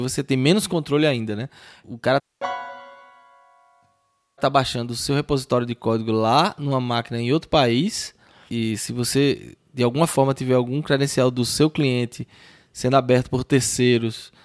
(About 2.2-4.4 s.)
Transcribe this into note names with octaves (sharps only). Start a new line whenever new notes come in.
C#5 F5 F#5 B5 C#6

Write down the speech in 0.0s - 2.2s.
você tem menos controle ainda, né? O cara